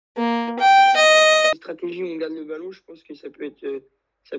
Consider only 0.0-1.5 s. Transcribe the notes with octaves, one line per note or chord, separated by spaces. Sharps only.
A#3
G5
D#5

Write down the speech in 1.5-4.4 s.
stratégie où on garde le ballon, je pense que ça peut être, euh, ça